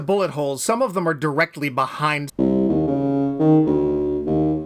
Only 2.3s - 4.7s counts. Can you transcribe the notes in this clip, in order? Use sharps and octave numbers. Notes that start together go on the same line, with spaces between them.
C2
D#2
C#3
D#3
D2
D#2